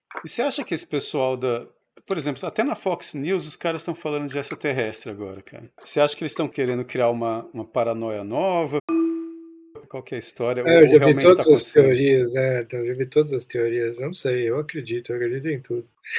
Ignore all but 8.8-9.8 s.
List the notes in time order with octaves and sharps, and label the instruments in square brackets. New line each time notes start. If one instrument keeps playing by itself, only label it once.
[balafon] E4